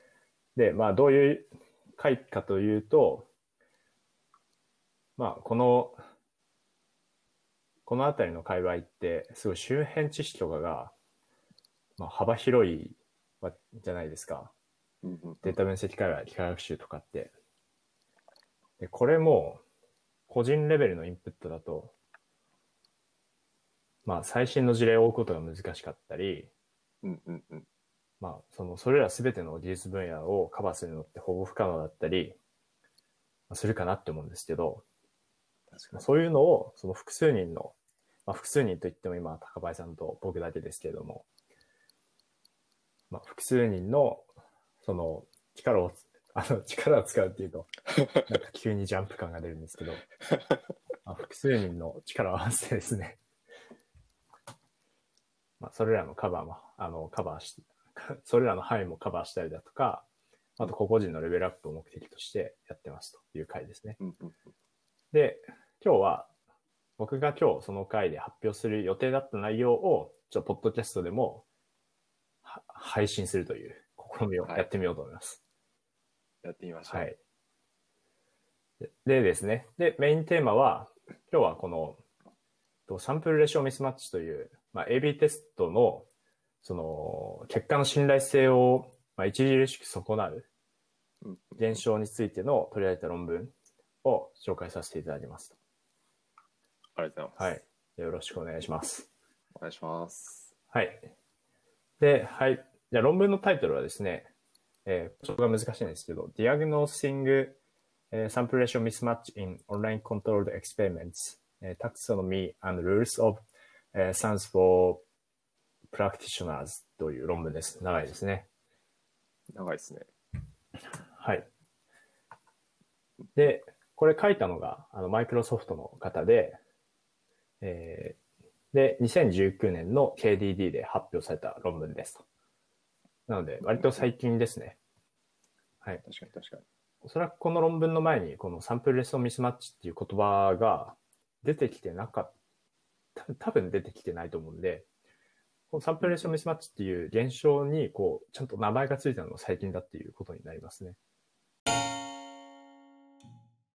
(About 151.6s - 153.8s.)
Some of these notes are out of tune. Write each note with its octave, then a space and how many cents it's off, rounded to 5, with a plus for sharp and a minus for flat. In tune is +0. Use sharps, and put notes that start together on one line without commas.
C#4 +0 A#4 -20 F5 +0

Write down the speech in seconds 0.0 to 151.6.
で、まあ、どういう会かというと、まあ、この、このあたりの界隈って、すごい周辺知識とかが、まあ、幅広いわじゃないですか。データ分析界隈、機械学習とかって。で、これも、個人レベルのインプットだと、まあ、最新の事例を追うことが難しかったり、うんうんうん。まあ、その、それらすべての技術分野をカバーするのってほぼ不可能だったり、まあするかなって思うんですけど、確かに。まあそういうのを、その複数人の、まあ、複数人といっても今、高林さんと僕だけですけれども、まあ、複数人の、その、力を、あの、力を使うっていうと、なんか急にジャンプ感が出るんですけど、まあ、複数人の力を合わせてですね、まあ、それらのカバーも、あの、カバーし、それらの範囲もカバーしたりだとか、あと個々人のレベルアップを目的としてやってますという回ですね。で、今日は、僕が今日その回で発表する予定だった内容を、ちょっとポッドキャストでも、は配信するという試みをやってみようと思います。やってみましょう。はい。ででですね。で、メインテーマは、今日はこの、とサンプルレシオミスマッチという、まあ、AB テストの、その、結果の信頼性を、まあ、著しく損なううん現象についての取り上げた論文を紹介させていただきますと。ありがとうございます。はい。よろしくお願いします。お願いします。はい。で、はい。じゃあ論文のタイトルはですね、えー、ちょっと難しいんですけど、Diagnosing、えー Sample Ratio Mismatch in Online Controlled Experiments、えー Taxonomy and Rules of、えー Science for Practitioners という論文です。長いですね。長いですね。はい。で、これ書いたのが、あの、マイクロソフトの方で、えー で、2019年の KDD で発表された論文ですと。なので、割と最近ですね。はい。確かに確かに。おそらくこの論文の前に、このサンプルレストミスマッチっていう言葉が出てきてなかった、多分出てきてないと思うんで、このサンプルレストミスマッチっていう現象に、こう、ちゃんと名前がついたのが最近だっていうことになりますね。